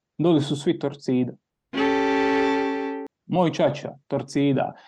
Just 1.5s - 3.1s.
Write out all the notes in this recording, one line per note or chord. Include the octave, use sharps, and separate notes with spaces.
C#4 G4 A4